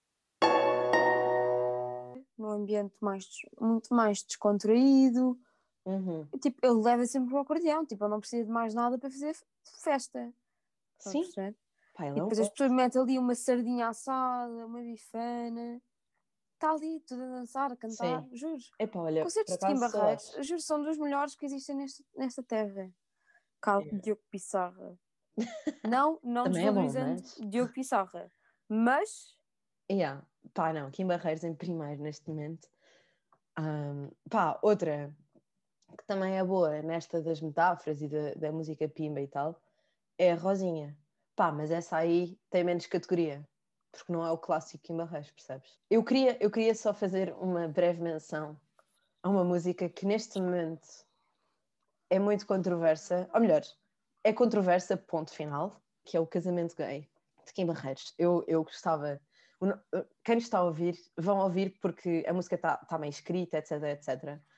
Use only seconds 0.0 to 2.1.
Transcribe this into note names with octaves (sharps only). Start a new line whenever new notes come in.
B2 C#5 A5
A#5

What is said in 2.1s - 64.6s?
no ambiente mais, muito mais descontraído. Uhum. Tipo, ele leva sempre o acordeão, tipo, ele não precisa de mais nada para fazer festa. Sim, ele E depois as pessoas metem ali uma sardinha assada, uma bifana. Está ali tudo a dançar, a cantar, Sim. juro. Epá, olha, Concertos de Kim Barreiros, juro, são dos melhores que existem neste, nesta terra. Cal É. Diogo Pissarra. Não, não Também é bom, desvalorizando mas- Diogo Pissarra. Mas, Yeah. Pá, não, Kim Barreiros em primeiro neste momento. Ahm, pá, outra que também é boa nesta das metáforas e da, da música pimba e tal, é a Rosinha. Pá, mas essa aí tem menos categoria, porque não é o clássico Kim Barreiros, percebes? Eu queria, eu queria só fazer uma breve menção a uma música que neste momento é muito controversa, ou melhor, é controversa, ponto final, que é o Casamento Gay, de Kim Barreiros. Eu, eu gostava, quem está a ouvir, vão ouvir porque a música está tá bem escrita, etc, etc.